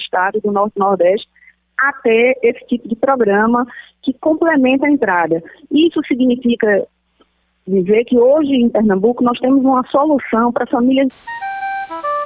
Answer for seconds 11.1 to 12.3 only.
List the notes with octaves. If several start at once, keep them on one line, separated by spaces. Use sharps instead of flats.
A#5
G5
G5
E4
D5